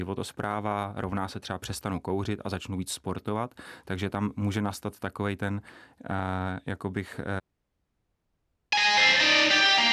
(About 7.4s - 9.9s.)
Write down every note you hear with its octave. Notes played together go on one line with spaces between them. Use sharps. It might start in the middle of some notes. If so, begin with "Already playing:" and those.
D#5 G#5
A4 C5
D#4 D5
G4
A#3